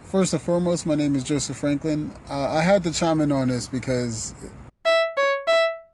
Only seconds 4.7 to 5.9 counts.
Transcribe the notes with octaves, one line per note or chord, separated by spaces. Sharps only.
E5
C#5
E5